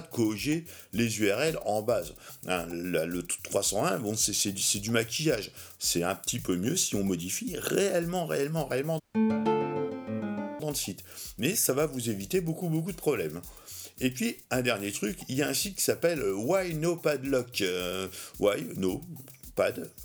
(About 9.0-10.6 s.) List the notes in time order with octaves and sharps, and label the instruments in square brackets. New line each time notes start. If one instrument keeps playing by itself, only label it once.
[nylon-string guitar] A3
D3 D5 F5
D3 F4 A4
C4
C4
C4
A2
G#3
D4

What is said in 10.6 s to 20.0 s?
dans le site. Mais ça va vous éviter beaucoup, beaucoup de problèmes. Et puis, un dernier truc, il y a un site qui s'appelle euh, Why No Padlock. Euh, why No Pad,